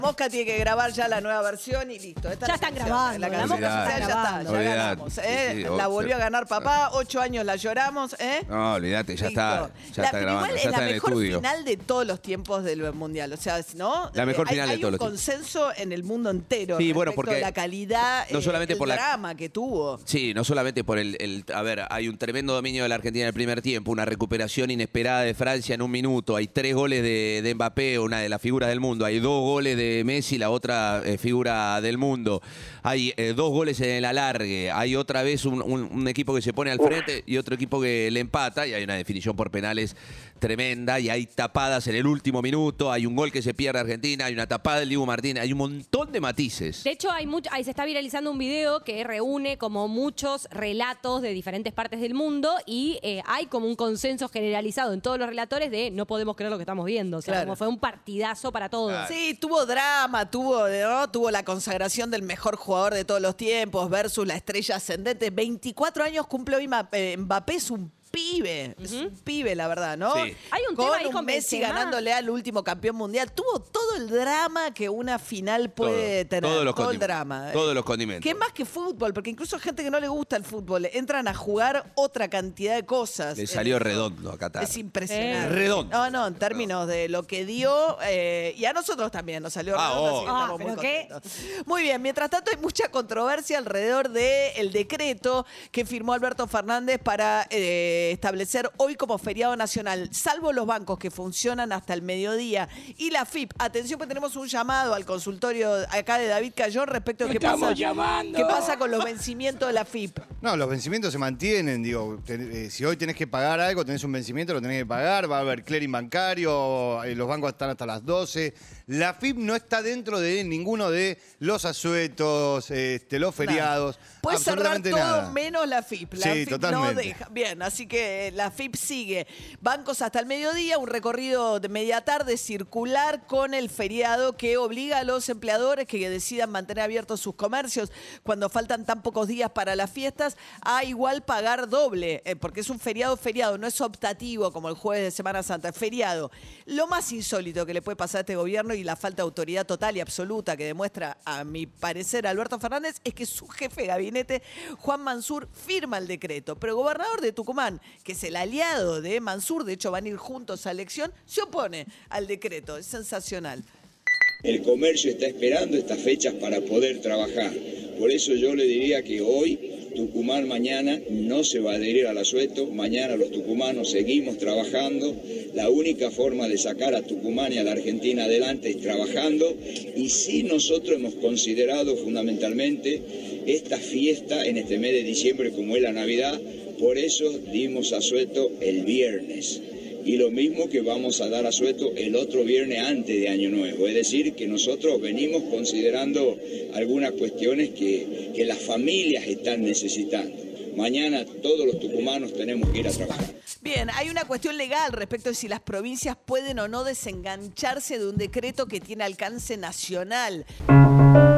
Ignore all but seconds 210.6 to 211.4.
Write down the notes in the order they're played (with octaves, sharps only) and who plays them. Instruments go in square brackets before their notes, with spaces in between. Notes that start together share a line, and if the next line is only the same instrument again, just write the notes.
[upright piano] C#3
C#3
C#3
D4